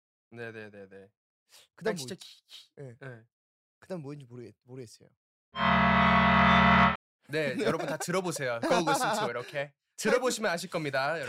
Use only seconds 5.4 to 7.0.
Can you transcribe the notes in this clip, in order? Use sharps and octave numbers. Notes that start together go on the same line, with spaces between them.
D#2 C#3 F#3 A3 C6
C#6
D6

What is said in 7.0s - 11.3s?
네, 여러분 다 들어보세요. It, 이렇게 들어보시면 아실 겁니다, 여러분.